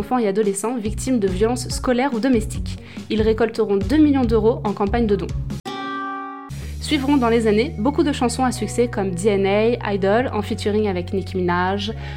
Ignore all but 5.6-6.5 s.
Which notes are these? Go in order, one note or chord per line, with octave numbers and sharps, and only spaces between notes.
C#4 G4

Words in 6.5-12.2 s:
Suivront dans les années beaucoup de chansons à succès comme DNA, Idol en featuring avec Nicki Minaj,